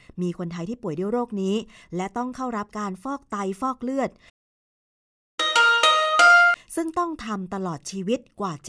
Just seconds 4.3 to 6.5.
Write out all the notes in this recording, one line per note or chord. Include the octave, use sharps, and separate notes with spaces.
D#5
A#4
D#5
F5